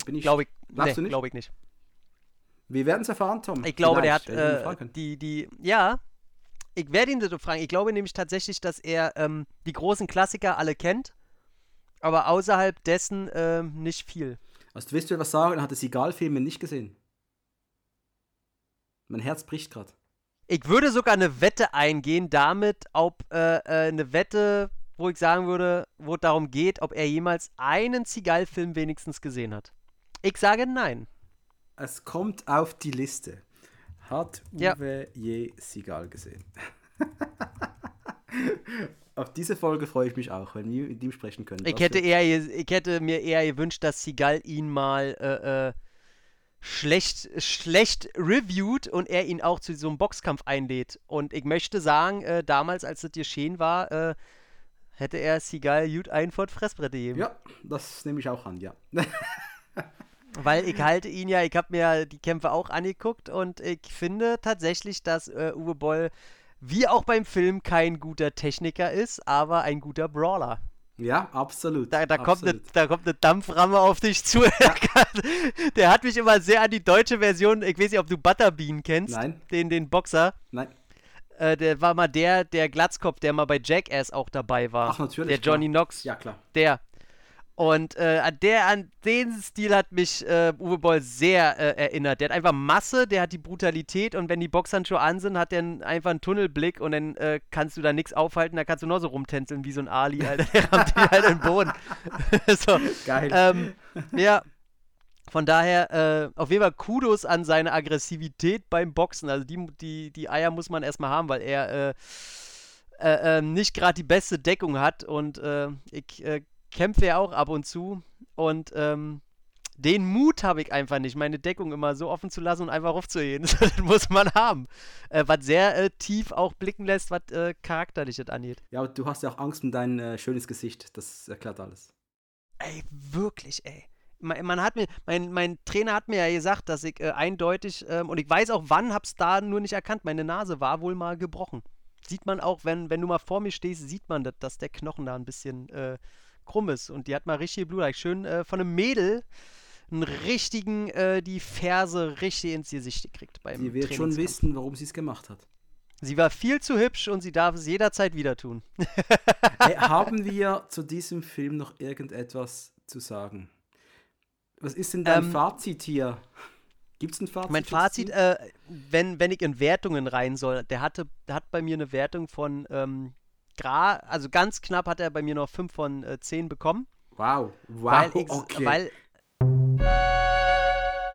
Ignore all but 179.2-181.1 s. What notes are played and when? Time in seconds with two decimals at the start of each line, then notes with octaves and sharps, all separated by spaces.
179.41 C3
179.80 E1 C#5 F#5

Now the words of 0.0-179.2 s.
Bin ich? Glaube ich, nee, du nicht? glaube ich nicht. Wir werden es erfahren, Tom. Ich glaube, der hat Vielleicht, äh, die, die, ja, ich werde ihn so fragen. Ich glaube nämlich tatsächlich, dass er ähm, die großen Klassiker alle kennt, aber außerhalb dessen ähm, nicht viel. Also, du willst mir was sagen? Er hat das Egal-Filme nicht gesehen. Mein Herz bricht gerade. Ich würde sogar eine Wette eingehen damit, ob äh, äh, eine Wette, wo ich sagen würde, wo es darum geht, ob er jemals einen Seagal-Film wenigstens gesehen hat. Ich sage nein. Es kommt auf die Liste. Hat Ja. Uwe je Sigal gesehen? auf diese Folge freue ich mich auch, wenn wir mit ihm sprechen können. Ich hätte, eher, ich hätte mir eher gewünscht, dass Seagal ihn mal äh, äh, schlecht, schlecht reviewt und er ihn auch zu so einem Boxkampf einlädt. Und ich möchte sagen, äh, damals, als das geschehen war, äh, hätte er Seagal gut ein vor die Fressbrette gegeben. Ja, das nehme ich auch an, ja. Weil ich halte ihn ja, ich habe mir die Kämpfe auch angeguckt und ich finde tatsächlich, dass äh, Uwe Boll, wie auch beim Film, kein guter Techniker ist, aber ein guter Brawler. ja, absolut. Da, da, kommt eine, absolut. da kommt eine Dampframme auf dich zu. Der hat mich immer sehr an die deutsche Version, ich weiß nicht, ob du Butterbean kennst, Nein. den, den Boxer. Nein. Äh, der war mal der, der Glatzkopf, der mal bei Jackass auch dabei war. Ach, natürlich, Der klar. Johnny Knox. Ja, klar. Der. Und äh, an, der, an den Stil hat mich äh, Uwe Boll sehr äh, erinnert. Der hat einfach Masse, der hat die Brutalität und wenn die Boxhandschuhe an sind, hat der einfach einen Tunnelblick und dann äh, kannst du da nichts aufhalten, da kannst du nur so rumtänzeln wie so ein Ali, Alter. Der rammt dich halt den Boden. so, Geil. ähm, ja, von daher äh, auf jeden Fall Kudos an seine Aggressivität beim Boxen. Also die, die, die Eier muss man erstmal haben, weil er äh, äh, ähm, nicht gerade die beste Deckung hat und äh, ich äh, kämpfe ja auch ab und zu und ähm, den Mut habe ich einfach nicht, meine Deckung immer so offen zu lassen und einfach aufzuheben. das muss man haben. Äh, was sehr äh, tief auch blicken lässt, was äh, charakterliches angeht. ja, aber du hast ja auch Angst um dein äh, schönes Gesicht. Das erklärt alles. Ey, wirklich, ey. Man, man hat mir, mein, mein Trainer hat mir ja gesagt, dass ich äh, eindeutig, ähm, und ich weiß auch wann, hab's da nur nicht erkannt, meine Nase war wohl mal gebrochen. Sieht man auch, wenn, wenn du mal vor mir stehst, sieht man, dass, dass der Knochen da ein bisschen äh, krumm ist. Und die hat mal richtig Blut. Ich schön äh, von einem Mädel einen richtigen, äh, die Ferse richtig ins Gesicht gekriegt beim Sie wird schon wissen, warum sie es gemacht hat. Sie war viel zu hübsch und sie darf es jederzeit wieder tun. Hey, haben wir zu diesem Film noch irgendetwas zu sagen? Was ist denn dein Ähm, Fazit hier? Gibt es ein Fazit? Mein Fazit, äh, wenn, wenn ich in Wertungen rein soll, der hatte, der hat bei mir eine Wertung von ähm, gra, also ganz knapp hat er bei mir noch 5 von äh, 10 bekommen. Wow, wow, weil ich, okay. weil,